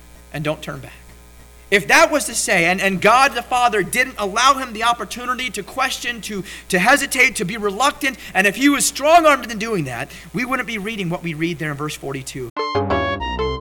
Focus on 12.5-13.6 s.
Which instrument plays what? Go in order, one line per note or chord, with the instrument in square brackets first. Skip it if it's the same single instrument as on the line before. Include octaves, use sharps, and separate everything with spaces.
[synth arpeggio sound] D4 A4 [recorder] C6
[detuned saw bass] G2 [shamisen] C#3 G#4
[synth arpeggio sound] D#2 G4 [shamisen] C#4 E4 F4 [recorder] C#5
[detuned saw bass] B1 [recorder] A#5
[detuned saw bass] C2 [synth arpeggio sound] A4 [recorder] C6